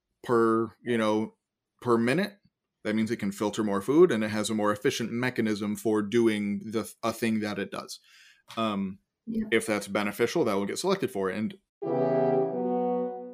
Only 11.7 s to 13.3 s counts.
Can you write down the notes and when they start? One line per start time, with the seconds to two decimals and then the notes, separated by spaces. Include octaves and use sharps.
11.83 C#3 E3 B3 E4 G4
12.50 F#3 B3 F#4